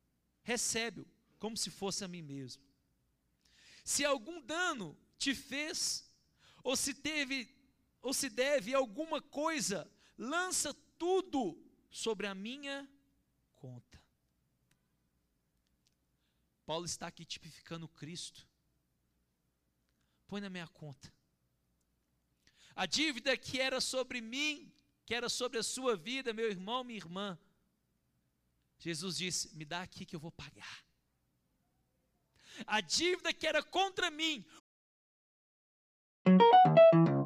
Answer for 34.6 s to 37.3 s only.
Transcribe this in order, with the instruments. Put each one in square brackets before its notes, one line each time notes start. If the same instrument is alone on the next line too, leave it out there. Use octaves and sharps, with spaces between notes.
[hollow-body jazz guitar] F#3
A#4
F#5
D#2
E5
E3
C#2